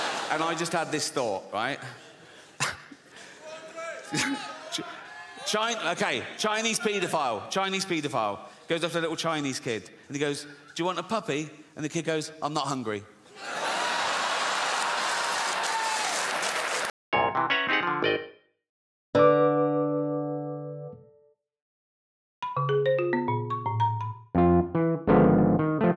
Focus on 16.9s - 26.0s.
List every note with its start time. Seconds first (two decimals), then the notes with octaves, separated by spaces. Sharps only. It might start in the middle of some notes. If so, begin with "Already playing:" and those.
17.13 C2 F#2 A#2 C#5
17.35 C3 E3
17.50 C#4 B4 C#5 E5 F#5 A#5
17.69 C4 D#4 G4 G#4 F#5
17.83 D3 F3
18.02 G#1 D5 D#5 G5
19.15 D3 B4 D6
22.43 B5
22.57 C#3
22.69 G#4
22.86 C5
22.99 F4
23.13 B3
23.28 A#2
23.50 C#6
23.66 A2
23.80 A#5
24.01 B5
24.35 F2 F4
24.75 E3
25.07 G#1 G#2 D3 D#3 F3 B3
25.59 D#3
25.81 F3 A3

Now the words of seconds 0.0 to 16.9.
and I just had this thought, right? China, okay, Chinese paedophile, Chinese paedophile goes to a little Chinese kid and he goes, Do you want a puppy? And the kid goes, I'm not hungry.